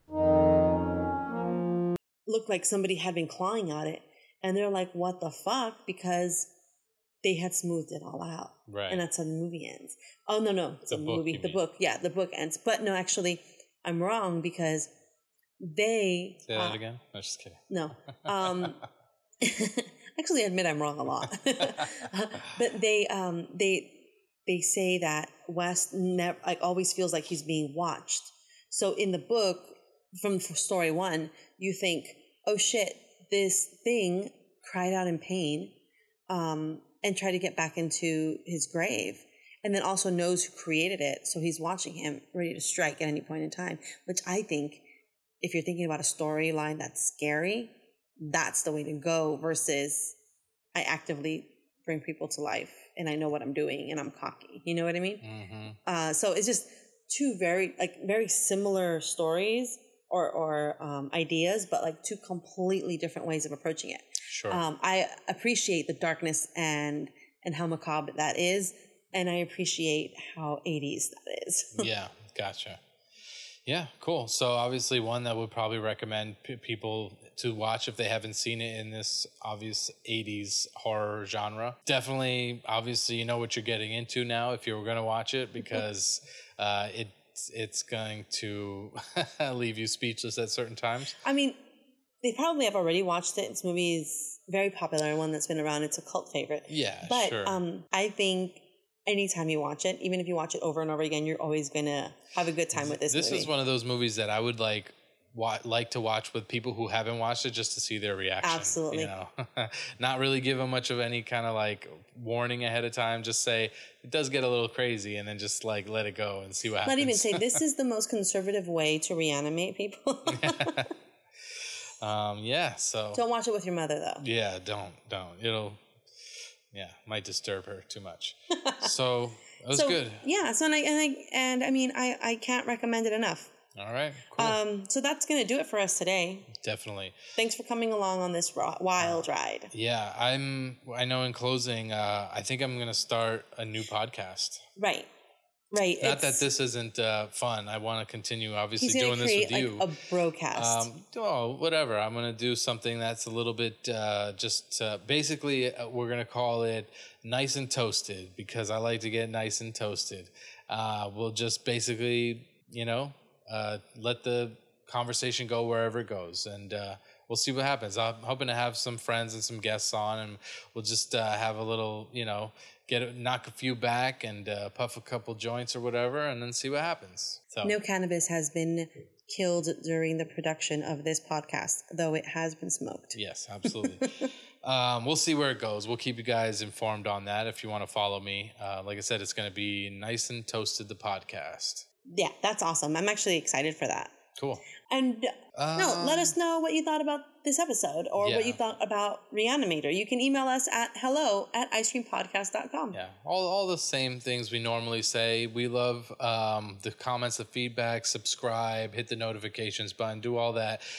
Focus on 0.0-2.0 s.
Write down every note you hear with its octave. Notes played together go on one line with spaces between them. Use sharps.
F2 D#3 D#4
C#4
F3 A#3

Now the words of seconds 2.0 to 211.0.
looked like somebody had been clawing at it. And they're like, what the fuck? Because they had smoothed it all out. Right. And that's how the movie ends. Oh, no, no. It's The a book, movie. The mean. book. Yeah, the book ends. But no, actually, I'm wrong because they. Say that uh, again. No, just kidding. no. Um, actually, I admit I'm wrong a lot. but they um, they they say that West never like always feels like he's being watched. So in the book, from story one, you think, oh shit, this thing cried out in pain um, and tried to get back into his grave. And then also knows who created it. So he's watching him, ready to strike at any point in time, which I think if you're thinking about a storyline that's scary, that's the way to go versus I actively bring people to life and I know what I'm doing and I'm cocky. You know what I mean? hmm Uh, so it's just two very like very similar stories or or um, ideas, but like two completely different ways of approaching it. Sure. Um, I appreciate the darkness and and how macabre that is, and I appreciate how 80s that is. yeah, gotcha. Yeah, cool. So obviously, one that would probably recommend p- people to watch if they haven't seen it in this obvious '80s horror genre. Definitely, obviously, you know what you're getting into now if you're going to watch it because uh, it's it's going to leave you speechless at certain times. I mean, they probably have already watched it. This movie is very popular, one that's been around. It's a cult favorite. Yeah, But sure. um, I think anytime you watch it, even if you watch it over and over again, you're always gonna have a good time with this. this movie. is one of those movies that I would like wa- like to watch with people who haven't watched it just to see their reaction. Absolutely. You know, not really give them much of any kind of like warning ahead of time. Just say it does get a little crazy, and then just like let it go and see what happens. Not even say this is the most conservative way to reanimate people. um, yeah. So Don't watch it with your mother though. yeah, don't don't. It'll yeah might disturb her too much. so that was so good. yeah, so and I, and I and I mean I I can't recommend it enough. All right. Cool. Um, so that's gonna do it for us today. Definitely. Thanks for coming along on this wild Uh, ride. Yeah, I'm. I know. In closing, uh, I think I'm gonna start a new podcast. Right, right. Not that this isn't uh, fun. I want to continue, obviously, doing this with you. like a broadcast. um, oh, whatever. I'm gonna do something that's a little bit uh, just uh, basically. Uh, we're gonna call it nice and toasted because I like to get nice and toasted. Uh, we'll just basically, you know, uh, let the conversation go wherever it goes, and uh, we'll see what happens. I'm hoping to have some friends and some guests on, and we'll just uh, have a little, you know, get a, knock a few back and uh, puff a couple joints or whatever, and then see what happens. So no cannabis has been killed during the production of this podcast, though it has been smoked. Yes, absolutely. um, we'll see where it goes. We'll keep you guys informed on that if you want to follow me. Uh, like I said, it's going to be Nice and Toasted, the podcast. Yeah, that's awesome. I'm actually excited for that. Cool. And uh, no, let Um, us know what you thought about this episode or what you thought about Reanimator. You can email us at hello at icecreampodcast.com. Yeah, all, all the same things we normally say. We love um, the comments, the feedback, subscribe, hit the notifications button, do all that